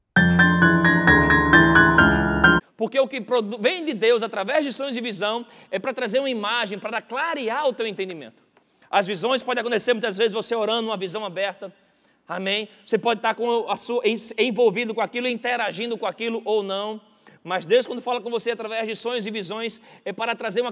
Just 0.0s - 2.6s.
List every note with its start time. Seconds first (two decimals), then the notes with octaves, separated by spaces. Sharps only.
0.16 F2 G6 A6
0.39 G6 A6
0.62 E3 F#6 G#6
0.85 G#6 A#6
1.07 D2 G#6 A#6
1.30 G#6 A#6
1.53 E3 G6 A6
1.75 F#6 G#6
1.98 C#2 F6 G6
2.44 F3 F6 G6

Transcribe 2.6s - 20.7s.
Porque o que vem de Deus através de sonhos e visão é para trazer uma imagem, para clarear o teu entendimento. As visões podem acontecer muitas vezes você orando uma visão aberta. Amém? Você pode estar com a sua, envolvido com aquilo, interagindo com aquilo ou não. Mas Deus, quando fala com você através de sonhos e visões, é para trazer uma